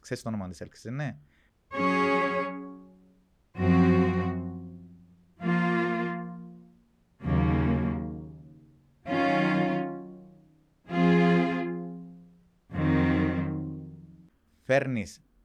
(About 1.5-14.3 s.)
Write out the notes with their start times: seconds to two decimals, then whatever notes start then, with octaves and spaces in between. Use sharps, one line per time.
1.75 F#3 C#4 G#4 C#5
3.58 F#2 F3 C4 F#4
5.41 F3 A#3 F4
7.23 D#2 C#3 F#3 A#3
9.07 D#3 F#3 C#4 F4
10.89 F3 C4 F4 G#4
12.73 F2 D#3 F#3 C4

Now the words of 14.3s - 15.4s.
Φέρνεις